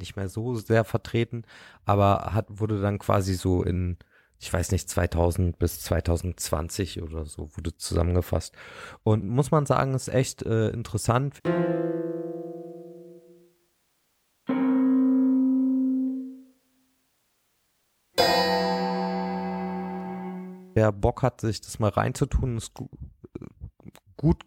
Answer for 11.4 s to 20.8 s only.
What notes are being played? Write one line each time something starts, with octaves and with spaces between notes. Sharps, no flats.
E3 F3
C4 A#4 C#5
F2 F#3 E4 B4 C5 F5 A#6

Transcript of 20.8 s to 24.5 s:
Wer Bock hat, sich das mal reinzutun, ist gu gut